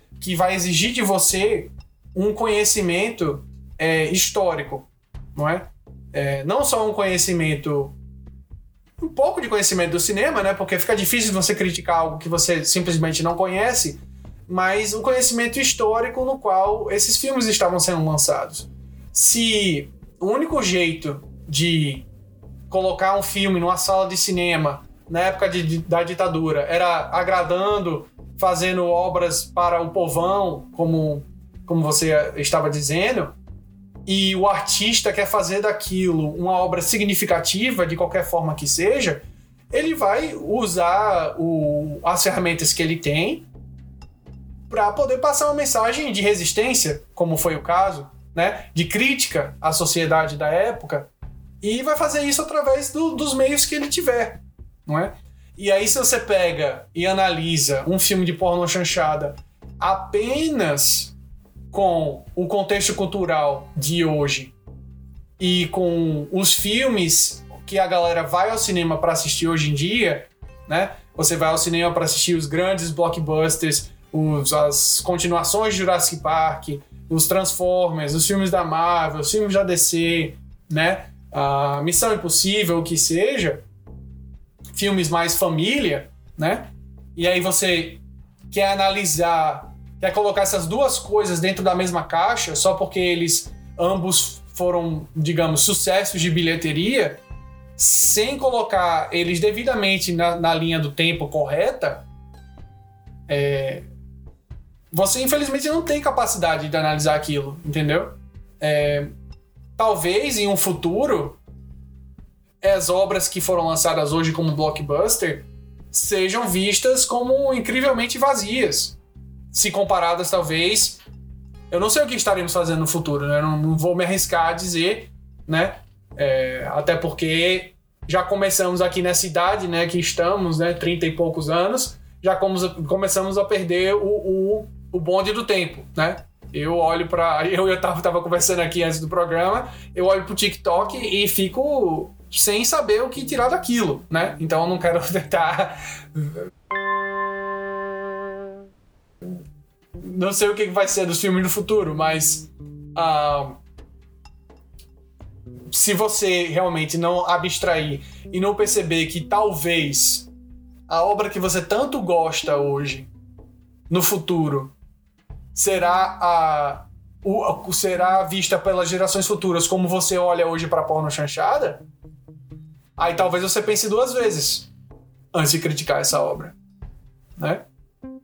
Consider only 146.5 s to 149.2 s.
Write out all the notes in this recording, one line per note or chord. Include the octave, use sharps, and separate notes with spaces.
G3 C6 A6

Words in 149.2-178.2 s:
Não sei o que vai ser dos filmes no futuro, mas. Uh, se você realmente não abstrair e não perceber que talvez a obra que você tanto gosta hoje, no futuro, será a. O, será vista pelas gerações futuras como você olha hoje para porno chanchada, aí talvez você pense duas vezes antes de criticar essa obra, né?